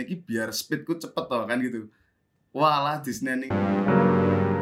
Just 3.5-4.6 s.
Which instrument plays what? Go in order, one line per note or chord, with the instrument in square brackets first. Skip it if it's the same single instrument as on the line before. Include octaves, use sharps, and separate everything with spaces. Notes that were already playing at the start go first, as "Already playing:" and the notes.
Already playing: [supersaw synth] G2 [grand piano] A#2 F3 G#3 C4
[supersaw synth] G2 [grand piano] C#3 F#3 A#3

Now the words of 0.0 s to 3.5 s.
iki biar speedku cepet toh kan gitu. Walah diseneni